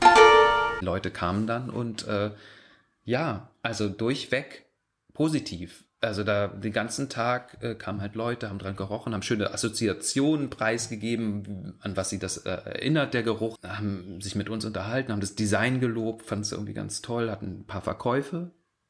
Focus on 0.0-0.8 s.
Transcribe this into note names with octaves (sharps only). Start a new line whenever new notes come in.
F4 A5
A4 A#4 D5